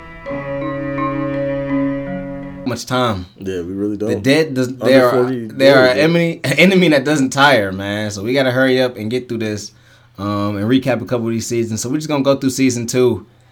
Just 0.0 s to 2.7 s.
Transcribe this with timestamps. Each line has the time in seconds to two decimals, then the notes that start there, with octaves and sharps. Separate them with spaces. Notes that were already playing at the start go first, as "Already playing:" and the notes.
Already playing: E3
0.26 C#3 C#5
0.61 D#4
0.98 D#4
1.34 C#5
1.70 C#4
2.07 F#3
2.43 C#5